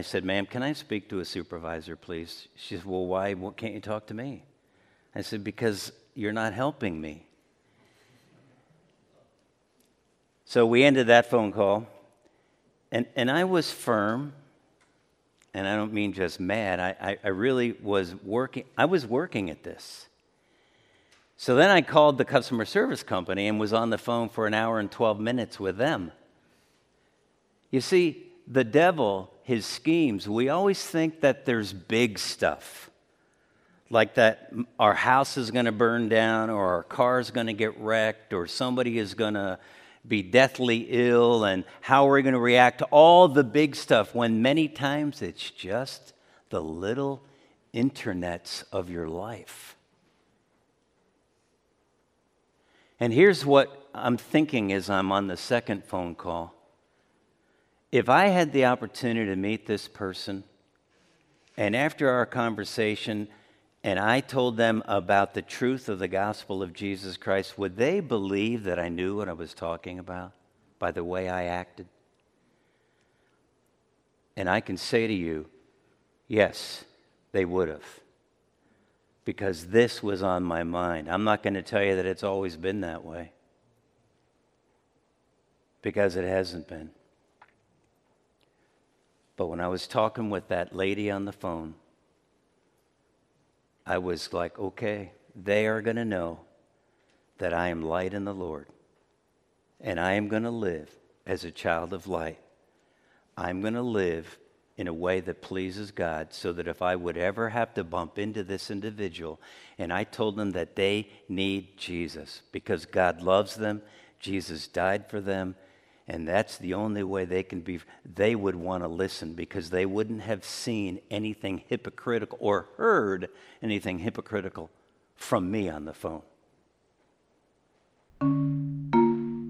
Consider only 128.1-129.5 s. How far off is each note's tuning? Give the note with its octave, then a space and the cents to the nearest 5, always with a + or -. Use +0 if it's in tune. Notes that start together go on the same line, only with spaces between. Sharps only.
D3 +0 C#4 +0
A#3 +0 F4 -10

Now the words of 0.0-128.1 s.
said, Ma'am, can I speak to a supervisor, please? She said, Well, why can't you talk to me? I said, Because you're not helping me. So we ended that phone call. And, and I was firm, and I don't mean just mad. I, I, I really was working. I was working at this. So then I called the customer service company and was on the phone for an hour and 12 minutes with them. You see, the devil, his schemes, we always think that there's big stuff. Like that our house is going to burn down, or our car is going to get wrecked, or somebody is going to be deathly ill, and how are we're going to react to all the big stuff when many times it's just the little internets of your life. And here's what I'm thinking as I'm on the second phone call. If I had the opportunity to meet this person, and after our conversation, and I told them about the truth of the gospel of Jesus Christ, would they believe that I knew what I was talking about by the way I acted? And I can say to you, yes, they would have. Because this was on my mind. I'm not going to tell you that it's always been that way. Because it hasn't been. But when I was talking with that lady on the phone, I was like, okay, they are going to know that I am light in the Lord. And I am going to live as a child of light. I'm going to live in a way that pleases God so that if I would ever have to bump into this individual and I told them that they need Jesus because God loves them, Jesus died for them, and that's the only way they can be, they would want to listen because they wouldn't have seen anything hypocritical or heard anything hypocritical from me on the phone.